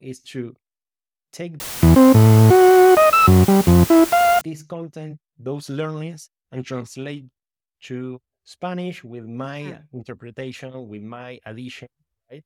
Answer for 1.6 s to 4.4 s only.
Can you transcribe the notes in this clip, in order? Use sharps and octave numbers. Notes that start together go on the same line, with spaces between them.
E2
C4
A2
F#4
D#5
E6
F#2
G3
F2
E4
F5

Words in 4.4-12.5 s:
this content, those learnings, and translate to Spanish with my interpretation, with my addition.